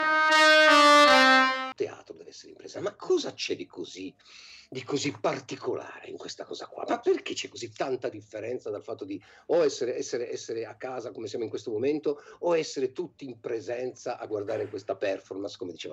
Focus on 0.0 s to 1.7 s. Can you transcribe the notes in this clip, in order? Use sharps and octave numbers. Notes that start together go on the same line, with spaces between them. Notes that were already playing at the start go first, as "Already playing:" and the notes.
Already playing: D#4
D#4
D4
C4